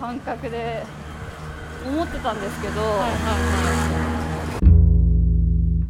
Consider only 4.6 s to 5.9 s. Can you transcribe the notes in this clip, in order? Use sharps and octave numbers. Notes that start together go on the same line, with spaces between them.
A#1 E2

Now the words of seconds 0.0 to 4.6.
感覚で思ってたんですけど、はいは